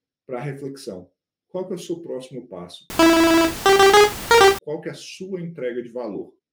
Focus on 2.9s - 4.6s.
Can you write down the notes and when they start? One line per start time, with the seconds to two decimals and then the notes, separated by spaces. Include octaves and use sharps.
2.99 E4
3.66 G4
3.79 G4
3.94 G#4
4.31 A#4
4.41 G4